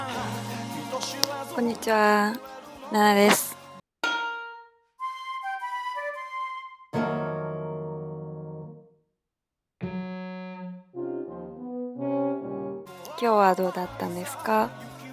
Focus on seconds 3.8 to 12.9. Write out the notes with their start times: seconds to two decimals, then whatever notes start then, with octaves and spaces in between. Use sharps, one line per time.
4.04 A#4
4.99 C6
5.43 G5
5.60 B5
5.95 D5
6.15 C6
6.93 F2 D#3 F#3 A#3 E5 A5
9.83 F#3
10.95 C3 C#4 D#4 F4
11.26 D#2 F3 C5
11.57 B3
11.97 C3 C#4
12.40 D#2 A#2 C#3 G3 C#4 A#4